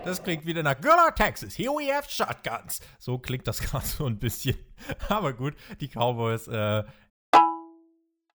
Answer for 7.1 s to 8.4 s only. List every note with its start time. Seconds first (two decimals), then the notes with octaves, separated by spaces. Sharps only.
7.33 E4 G#5 B5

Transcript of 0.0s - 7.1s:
Das klingt wieder nach Good Texas. Here we have shotguns. So klingt das gerade so ein bisschen. Aber gut, die Cowboys, äh,